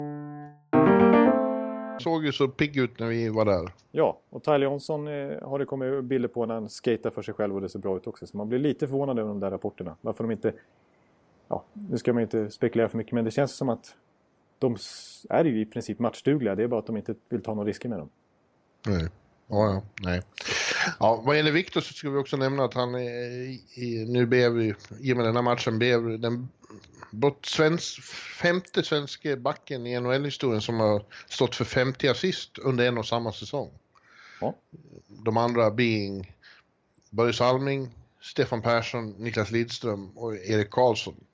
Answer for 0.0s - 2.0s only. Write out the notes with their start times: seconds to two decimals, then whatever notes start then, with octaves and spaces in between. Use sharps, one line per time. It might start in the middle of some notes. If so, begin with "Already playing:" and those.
Already playing: D3
0.73 C3 D#3
0.86 G3 A#3
0.99 G3 A#3
1.13 A#3 D4
1.26 A3 C4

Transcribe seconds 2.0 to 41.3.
såg ju så pigg ut när vi var där. Ja, och Tyler Johnson eh, har det kommit bilder på när han skater för sig själv och det ser bra ut också. Så man blir lite förvånad över de där rapporterna. Varför de inte... Ja, nu ska man inte spekulera för mycket men det känns som att de är ju i princip matchdugliga. Det är bara att de inte vill ta några risker med dem. Nej. Ja, ja, nej. Ja, vad gäller Viktor så ska vi också nämna att han i, nu blev, i och med den här matchen, blev den svensk, femte svenska backen i NHL-historien som har stått för 50 assist under en och samma säsong. Ja. De andra being Börje Salming, Stefan Persson, Niklas Lidström och Erik Karlsson.